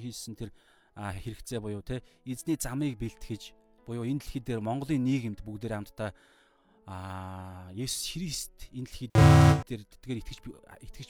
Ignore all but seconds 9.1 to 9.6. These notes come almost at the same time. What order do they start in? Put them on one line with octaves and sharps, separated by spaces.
A2 D3 F2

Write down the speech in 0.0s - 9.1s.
хийсэн тэр хэрэгцээ буюу те эзний замыг бэлтгэж буюу энэ дэлхий дээр Монголын нийгэмд бүгдээр хамтдаа а Есүс Христ энэ дэлхий